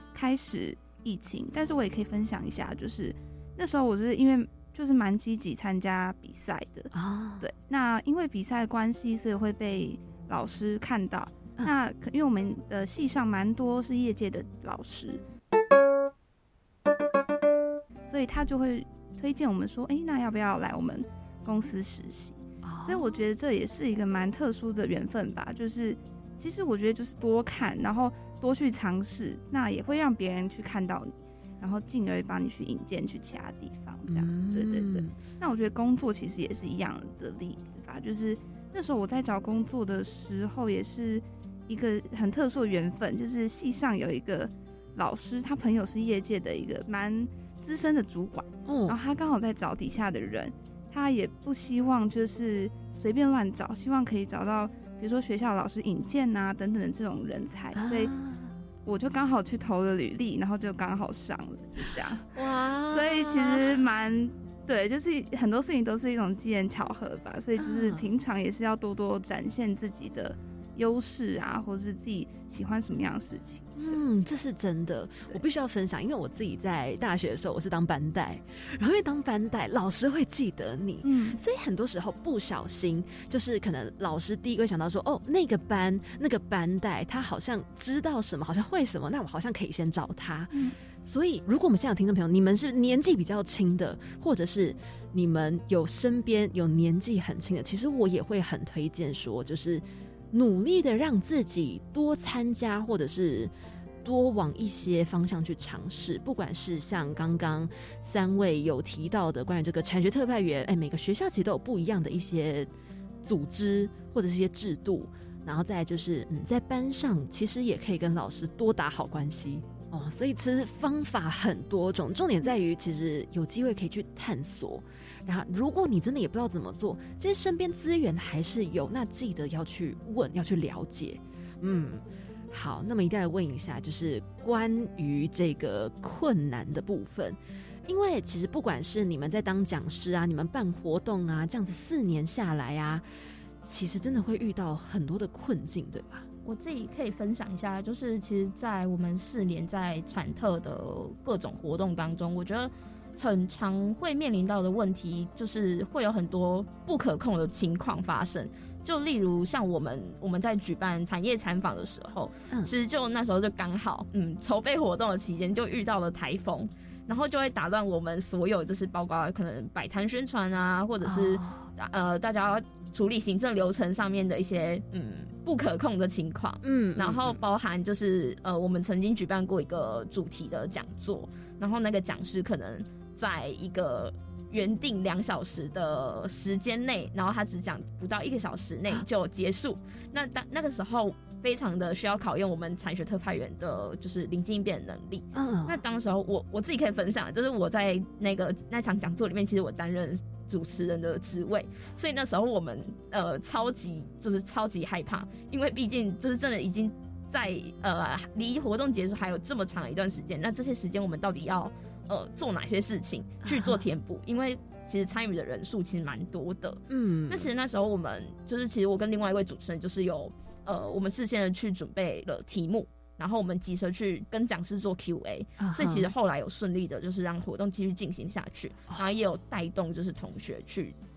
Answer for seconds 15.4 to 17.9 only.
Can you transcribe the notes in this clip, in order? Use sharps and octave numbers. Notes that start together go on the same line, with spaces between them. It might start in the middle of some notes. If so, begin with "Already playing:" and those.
A4
C#4 C#5
D4 D5
D4 D5
C#4 C#5
D4
D4